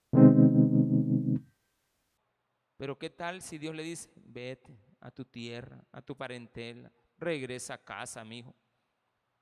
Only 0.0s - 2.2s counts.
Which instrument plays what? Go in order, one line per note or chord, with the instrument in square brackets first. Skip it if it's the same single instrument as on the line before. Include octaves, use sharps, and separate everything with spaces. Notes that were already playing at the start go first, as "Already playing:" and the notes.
[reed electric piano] C3 D#3 G#3 B3 C4 D#4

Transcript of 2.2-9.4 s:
Pero ¿qué tal si Dios le dice, vete a tu tierra, a tu parentela, regresa a casa, mi hijo.